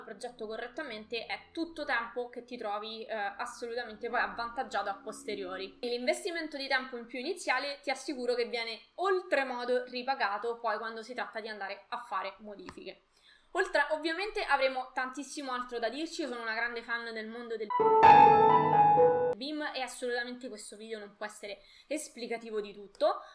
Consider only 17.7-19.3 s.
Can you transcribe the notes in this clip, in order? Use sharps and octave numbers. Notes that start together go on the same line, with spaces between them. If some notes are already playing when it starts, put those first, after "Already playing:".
Already playing: B5
A4
G#5 A5
A4
B5
G#5
B4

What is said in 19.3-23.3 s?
BIM e assolutamente questo video non può essere esplicativo di tutto.